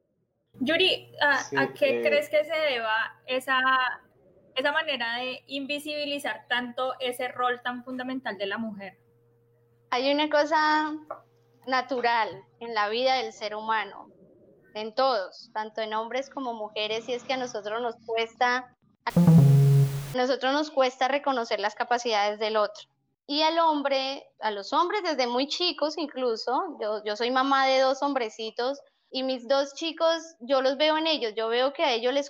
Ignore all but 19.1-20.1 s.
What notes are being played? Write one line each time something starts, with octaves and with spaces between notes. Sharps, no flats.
F3
E3
C#3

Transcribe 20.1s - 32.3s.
nosotros nos cuesta reconocer las capacidades del otro. Y al hombre, a los hombres desde muy chicos incluso, yo, yo soy mamá de dos hombrecitos, y mis dos chicos, yo los veo en ellos, yo veo que a ellos les